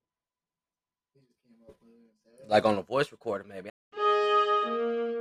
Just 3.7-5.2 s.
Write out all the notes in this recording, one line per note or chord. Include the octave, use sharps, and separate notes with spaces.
G#4 D#5
A#3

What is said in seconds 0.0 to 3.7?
people? He just came up with it and said, Like on a voice recorder, maybe.